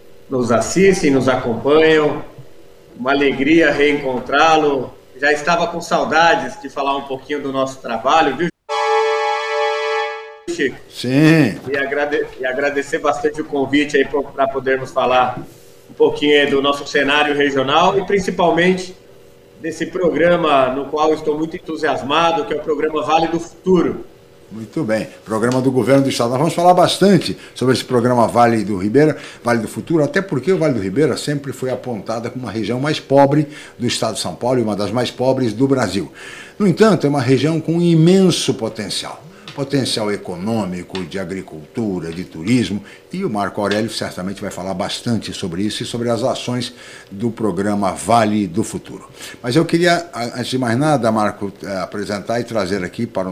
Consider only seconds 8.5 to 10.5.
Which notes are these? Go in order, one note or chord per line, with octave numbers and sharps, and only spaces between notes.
A4 D5 G#5 B5 C#6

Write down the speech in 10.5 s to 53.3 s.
Chico? Sim. E, agrade e agradecer bastante o convite aí para podermos falar um pouquinho do nosso cenário regional e principalmente desse programa no qual estou muito entusiasmado, que é o programa Vale do Futuro. Muito bem. Programa do governo do estado. Nós vamos falar bastante sobre esse programa Vale do Ribeira, Vale do Futuro, até porque o Vale do Ribeira sempre foi apontada como uma região mais pobre do estado de São Paulo e uma das mais pobres do Brasil. No entanto, é uma região com imenso potencial potencial econômico, de agricultura, de turismo, e o Marco Aurélio certamente vai falar bastante sobre isso e sobre as ações do programa Vale do Futuro. Mas eu queria, antes de mais nada, Marco, eh, apresentar e trazer aqui para o